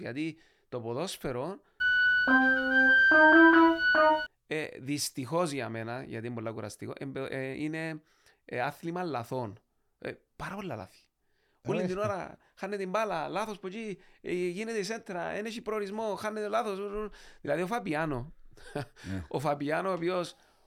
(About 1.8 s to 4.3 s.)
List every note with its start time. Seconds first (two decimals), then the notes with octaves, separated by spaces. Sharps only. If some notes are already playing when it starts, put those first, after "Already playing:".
Already playing: F#6
2.27 C4 G6
2.41 G6
2.56 F#6
2.70 G6
3.11 D#4
3.32 E4
3.53 E4 F#6
3.95 D#4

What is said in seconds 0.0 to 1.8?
Γιατί το ποδόσφαιρο,